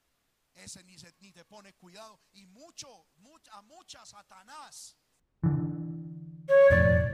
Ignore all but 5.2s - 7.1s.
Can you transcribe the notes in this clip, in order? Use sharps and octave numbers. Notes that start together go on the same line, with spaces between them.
D3 E3
C#5
E1 F2 A2 D5